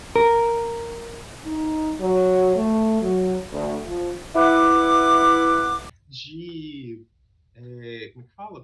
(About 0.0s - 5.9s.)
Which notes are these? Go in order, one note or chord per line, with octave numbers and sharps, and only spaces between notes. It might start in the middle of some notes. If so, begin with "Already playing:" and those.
A#4
D#4
F#3
A3
F#3
D2
F3
E4 B4 F#5 D6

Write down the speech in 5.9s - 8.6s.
de. É, como é que fala?